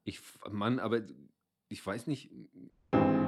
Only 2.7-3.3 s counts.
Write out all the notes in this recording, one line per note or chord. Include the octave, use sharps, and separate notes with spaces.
G#1 G2 E3 G#3 C4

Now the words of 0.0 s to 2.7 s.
Ich, Mann, aber ich weiß nicht,